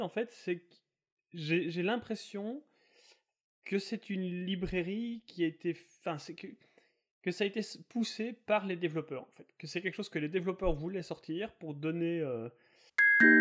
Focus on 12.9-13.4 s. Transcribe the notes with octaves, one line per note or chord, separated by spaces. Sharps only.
G#6 C7
A#3 D#4 G4 G6 A#6